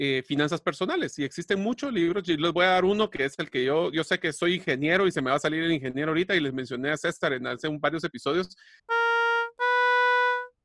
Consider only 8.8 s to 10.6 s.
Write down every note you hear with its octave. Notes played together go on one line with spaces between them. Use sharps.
A#4
B4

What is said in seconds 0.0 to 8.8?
eh, finanzas personales. Y existen muchos libros, y les voy a dar uno que es el que yo, yo sé que soy ingeniero y se me va a salir el ingeniero ahorita y les mencioné a César en hace un, varios episodios,